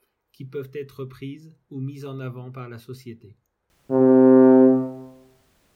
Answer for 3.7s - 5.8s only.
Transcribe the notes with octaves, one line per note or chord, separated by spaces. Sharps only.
C3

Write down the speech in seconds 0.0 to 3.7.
qui peuvent être prises ou mises en avant par la société.